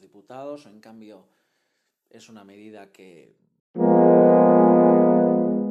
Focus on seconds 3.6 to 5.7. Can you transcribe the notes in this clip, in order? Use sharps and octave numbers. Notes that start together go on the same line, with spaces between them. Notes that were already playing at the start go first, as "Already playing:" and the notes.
F3 G#3 A#3 B3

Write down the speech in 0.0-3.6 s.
Diputados, o en cambio es una medida que,